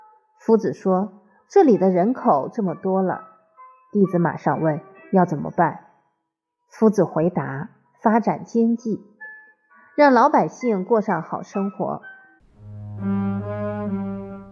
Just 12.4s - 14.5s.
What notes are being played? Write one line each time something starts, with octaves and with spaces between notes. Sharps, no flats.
G#2
G3
G#3
G3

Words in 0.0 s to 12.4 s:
夫子说：“这里的人口这么多了。”弟子马上问。要怎么办？夫子回答：发展经济，让老百姓过上好生活。